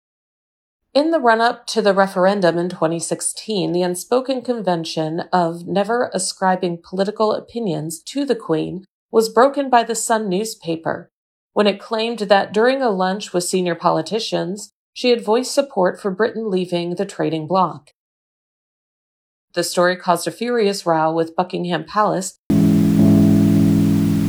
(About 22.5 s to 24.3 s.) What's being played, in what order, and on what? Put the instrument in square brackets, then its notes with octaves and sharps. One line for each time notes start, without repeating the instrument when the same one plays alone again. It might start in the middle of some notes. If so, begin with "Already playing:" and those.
Already playing: [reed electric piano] G#2 E3 G#3 C#4 E4
G#2 E3 G#3 C#4 E4
G#2 E3 G#3 C#4 E4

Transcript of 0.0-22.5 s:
In the run up to the referendum in 2016, the unspoken convention of never ascribing political opinions to the Queen was broken by the Sun newspaper when it claimed that during a lunch with senior politicians, she had voiced support for Britain leaving the trading bloc. The story caused a furious row with Buckingham Palace